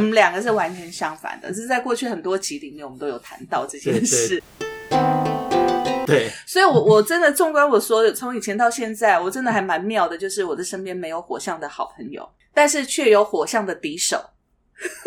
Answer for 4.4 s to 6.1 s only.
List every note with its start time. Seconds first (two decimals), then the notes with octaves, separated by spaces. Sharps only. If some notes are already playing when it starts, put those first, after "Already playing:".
4.61 A4
4.91 D#3 B3 C4 F#5
5.25 A3
5.51 F3 B3 G4
5.68 F#5
5.85 C4 B4 A#5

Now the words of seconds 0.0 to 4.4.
们两个是完全相反的。只是在过去很多集里面，我们都有谈到这件事。